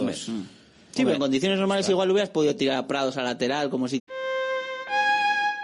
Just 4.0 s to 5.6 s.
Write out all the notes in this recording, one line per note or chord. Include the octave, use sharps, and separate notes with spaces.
C5
G#5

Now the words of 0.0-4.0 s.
Gómez. Mm. Sí, pero en condiciones normales igual hubieras podido tirar a Prados a lateral, como sí